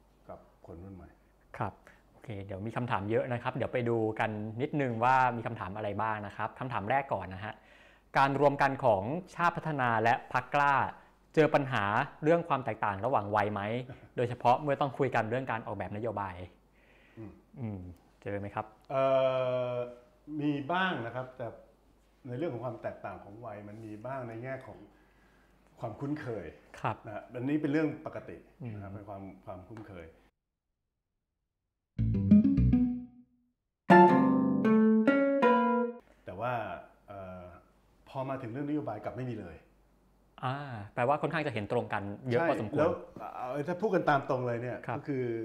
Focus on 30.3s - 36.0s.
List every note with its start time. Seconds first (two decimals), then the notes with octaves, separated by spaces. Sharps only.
31.98 A1
32.14 G2
32.31 G#3
32.44 C#4
32.57 B1
32.73 B3
33.90 F#3 F4 F5 A5
34.08 D2 G2 C3
34.65 A3
35.07 C#4
35.42 A#3 B4